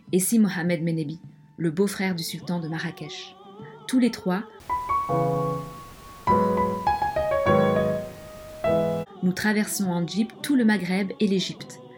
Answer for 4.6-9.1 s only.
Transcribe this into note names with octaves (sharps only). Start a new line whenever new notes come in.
B5
C#6
C#3 E3 B3
G#2 F#3 B3 B5
B5
G#5
G#5
D#5
C#5
G#2 D#3 F#3 B3 C#5
D#5
G#2 E3 B3 E5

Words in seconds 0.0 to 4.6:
et Si Mohamed Menebi, le beau-frère du sultan de Marrakech. Tous les trois,